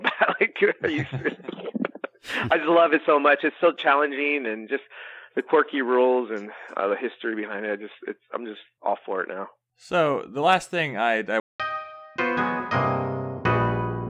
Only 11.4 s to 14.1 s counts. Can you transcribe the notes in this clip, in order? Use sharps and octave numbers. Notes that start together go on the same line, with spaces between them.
D#5 G5
B3 F4 F#4 B4 C5
F#3 G#3 B3 G#5
G2 C3 G#3 A#3 D#5
A#1 G3 F#4 G#4 B4 D#5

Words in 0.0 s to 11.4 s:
bat like I used to. I just love it so much. It's so challenging and just the quirky rules and uh, the history behind it. I just it's I'm just all for it now. So the last thing I, I